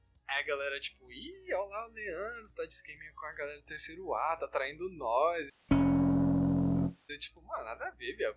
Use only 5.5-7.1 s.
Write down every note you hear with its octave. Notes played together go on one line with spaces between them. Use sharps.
F1 C#4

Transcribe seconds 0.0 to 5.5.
Aí a galera, tipo, ih, olha lá o Leandro, tá de esqueminha com a galera do terceiro A, tá traindo nós.